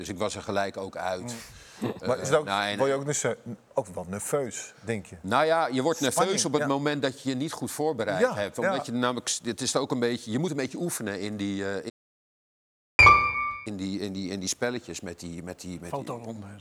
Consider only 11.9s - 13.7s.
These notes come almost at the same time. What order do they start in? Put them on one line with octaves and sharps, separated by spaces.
D7 C#7 D6